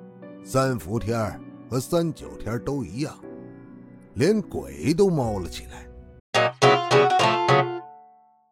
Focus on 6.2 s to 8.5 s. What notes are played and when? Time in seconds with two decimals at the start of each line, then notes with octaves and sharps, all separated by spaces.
6.35 A#2 F#3 A#3 D#4
6.62 C#3 F#3 B3 E4 F4
6.91 C#3 E3 G3 B3 F#4
7.10 F#4
7.19 A2 F3 A3 F4
7.48 C#3 F#3 B3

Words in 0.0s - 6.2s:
三伏天和三九天都一样，连鬼都猫了起来，